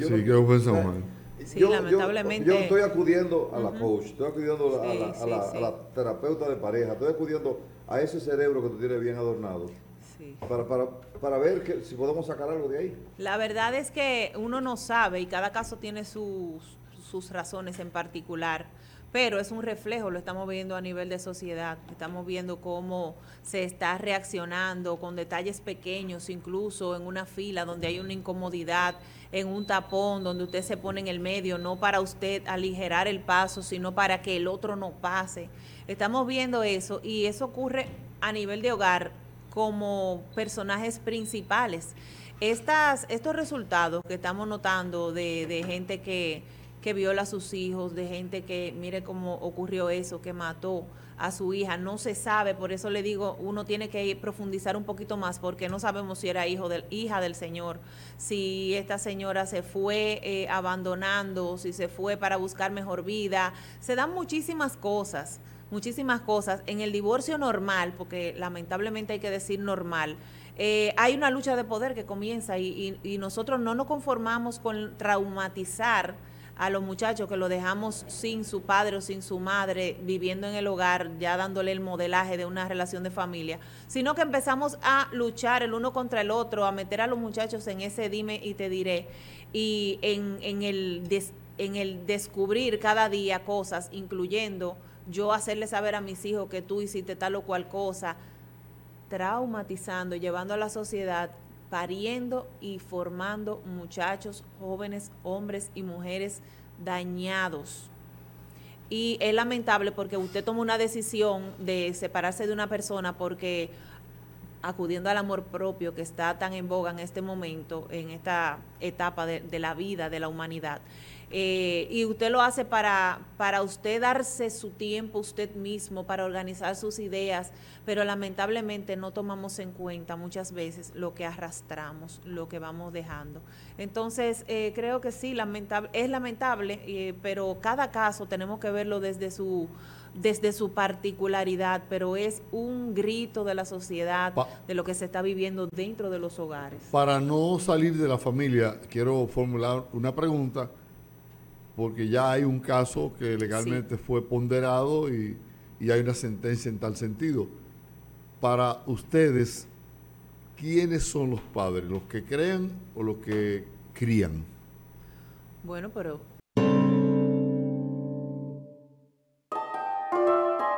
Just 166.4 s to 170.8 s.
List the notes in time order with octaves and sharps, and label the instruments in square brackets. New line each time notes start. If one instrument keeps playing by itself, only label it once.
[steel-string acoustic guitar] C#3 G3 C4 D4 A4 C#5
[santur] D#5 A5
G5
F4 D5
E5
D#5 G#5 C6